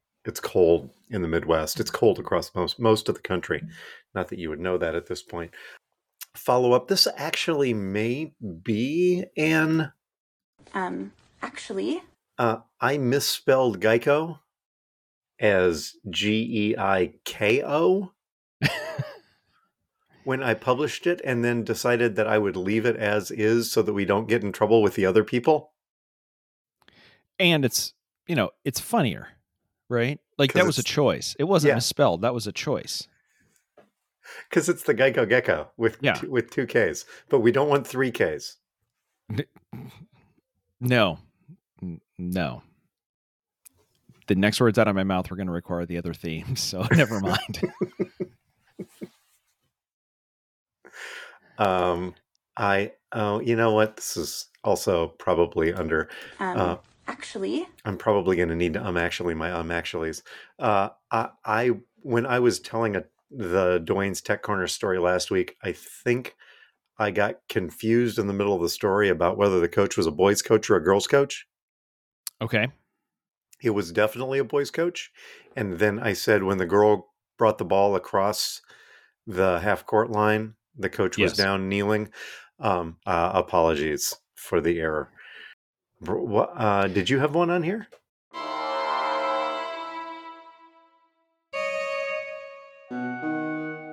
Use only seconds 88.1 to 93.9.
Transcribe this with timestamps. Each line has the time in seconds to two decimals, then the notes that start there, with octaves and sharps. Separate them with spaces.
88.35 D#2 E4 C6
91.53 C#5 D#5
92.90 B2 F#5
93.23 D#3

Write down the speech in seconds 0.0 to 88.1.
it's cold in the Midwest. It's cold across most most of the country. Not that you would know that at this point. Follow up. This actually may be an. um, actually, Uh, I misspelled Geico as G E I K O when I published it, and then decided that I would leave it as is so that we don't get in trouble with the other people. And it's, you know, it's funnier, right? Like 'Cause that was a choice. It wasn't Yeah. misspelled. That was a choice. Because it's the Geico Gecko with Yeah. two, with two Ks, but we don't want three Ks. No, no. The next words out of my mouth were going to require the other theme, so never mind. Um, I oh, you know what? This is also probably under. um, Uh, actually, I'm probably going to need to um actually my um actuallys. Uh, I, I when I was telling a, the Dwayne's Tech Corner story last week, I think I got confused in the middle of the story about whether the coach was a boys coach or a girls coach. Okay. It was definitely a boys coach, and then I said when the girl brought the ball across the half court line, the coach was Yes. down kneeling. Um, uh, apologies for the error. Uh, did you have one on here?